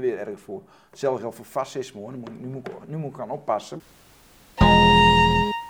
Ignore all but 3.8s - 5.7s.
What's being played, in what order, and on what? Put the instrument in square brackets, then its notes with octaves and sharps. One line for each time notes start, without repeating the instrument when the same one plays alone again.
[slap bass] E1 F3 [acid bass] G#3 [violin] A#5